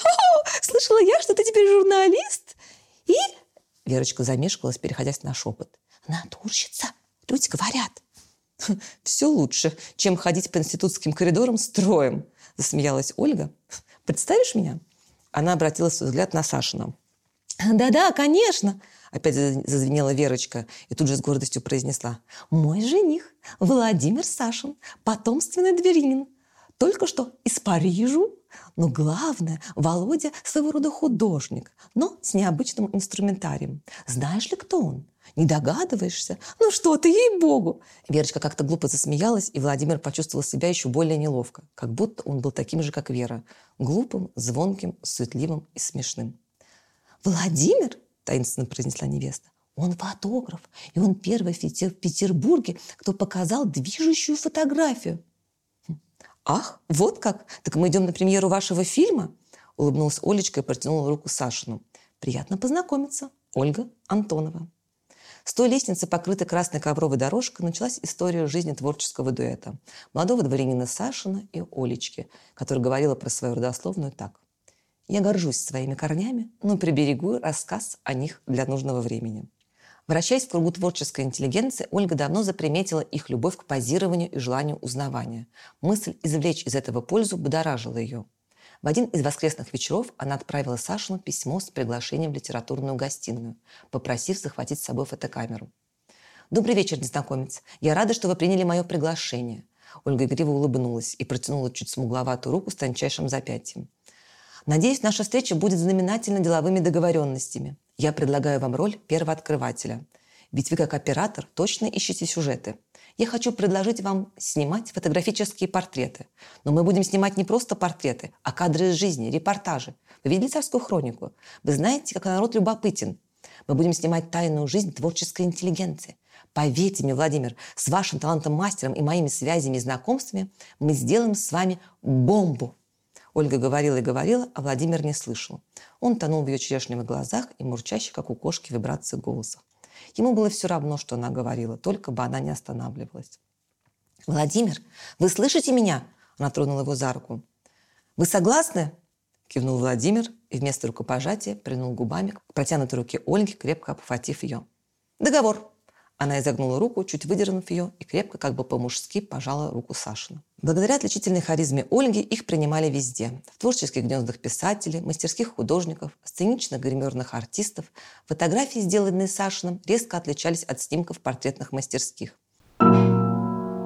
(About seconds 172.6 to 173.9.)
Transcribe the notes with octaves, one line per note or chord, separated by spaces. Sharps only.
A#2 F#3 A#3 E4 E6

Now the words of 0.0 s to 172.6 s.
О, слышала я, что ты теперь журналист?» И Верочка замешкалась, переходясь на шепот. «Натурщица, люди говорят». «Все лучше, чем ходить по институтским коридорам строем», засмеялась Ольга. «Представишь меня?» Она обратила свой взгляд на Сашина. «Да-да, конечно!» Опять зазвенела Верочка и тут же с гордостью произнесла. «Мой жених Владимир Сашин, потомственный дверянин. Только что из Парижу. Но главное, Володя своего рода художник, но с необычным инструментарием. Знаешь ли, кто он? Не догадываешься? Ну что ты, ей-богу!» Верочка как-то глупо засмеялась, и Владимир почувствовал себя еще более неловко, как будто он был таким же, как Вера. Глупым, звонким, суетливым и смешным. «Владимир?»– таинственно произнесла невеста. Он фотограф, и он первый в Петербурге, кто показал движущую фотографию. «Ах, вот как! Так мы идем на премьеру вашего фильма?» Улыбнулась Олечка и протянула руку Сашину. «Приятно познакомиться. Ольга Антонова». С той лестницы, покрытой красной ковровой дорожкой, началась история жизни творческого дуэта. Молодого дворянина Сашина и Олечки, которая говорила про свою родословную так. «Я горжусь своими корнями, но приберегу рассказ о них для нужного времени». Вращаясь в кругу творческой интеллигенции, Ольга давно заприметила их любовь к позированию и желанию узнавания. Мысль извлечь из этого пользу будоражила ее. В один из воскресных вечеров она отправила Сашину письмо с приглашением в литературную гостиную, попросив захватить с собой фотокамеру. «Добрый вечер, незнакомец. Я рада, что вы приняли мое приглашение». Ольга игриво улыбнулась и протянула чуть смугловатую руку с тончайшим запястьем. «Надеюсь, наша встреча будет знаменательно деловыми договоренностями. Я предлагаю вам роль первооткрывателя. Ведь вы как оператор точно ищете сюжеты. Я хочу предложить вам снимать фотографические портреты. Но мы будем снимать не просто портреты, а кадры из жизни, репортажи. Вы видели царскую хронику? Вы знаете, как народ любопытен. Мы будем снимать тайную жизнь творческой интеллигенции. Поверьте мне, Владимир, с вашим талантом мастером и моими связями и знакомствами мы сделаем с вами бомбу. Ольга говорила и говорила, а Владимир не слышал. Он тонул в ее черешневых глазах и мурчащих, как у кошки, вибрации голоса. Ему было все равно, что она говорила, только бы она не останавливалась. «Владимир, вы слышите меня?» Она тронула его за руку. «Вы согласны?» Кивнул Владимир и вместо рукопожатия принул губами к протянутой руке Ольги, крепко обхватив ее. «Договор!» Она изогнула руку, чуть выдернув ее, и крепко, как бы по-мужски, пожала руку Сашина. Благодаря отличительной харизме Ольги их принимали везде. В творческих гнездах писателей, мастерских художников, сценичных гримерных артистов. Фотографии, сделанные Сашиным, резко отличались от снимков портретных мастерских.